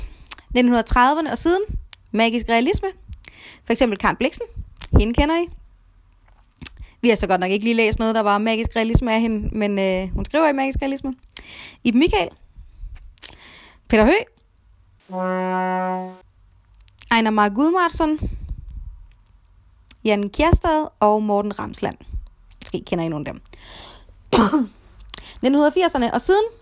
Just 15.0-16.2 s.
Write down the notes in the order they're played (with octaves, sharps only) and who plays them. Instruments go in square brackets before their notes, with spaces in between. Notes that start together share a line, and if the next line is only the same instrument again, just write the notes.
[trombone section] F#3